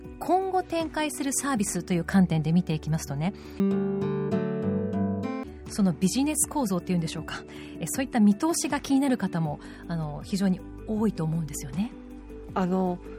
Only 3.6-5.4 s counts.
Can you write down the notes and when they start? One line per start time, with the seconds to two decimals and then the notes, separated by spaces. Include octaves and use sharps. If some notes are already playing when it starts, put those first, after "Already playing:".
Already playing: G3
3.71 D2
4.01 D3
4.31 D3 F#3 A3
4.62 G2
4.93 G2
5.23 A3 C4